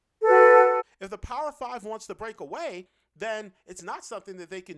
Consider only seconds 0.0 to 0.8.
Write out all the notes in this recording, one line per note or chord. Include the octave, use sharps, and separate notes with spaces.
F#4 A4 B4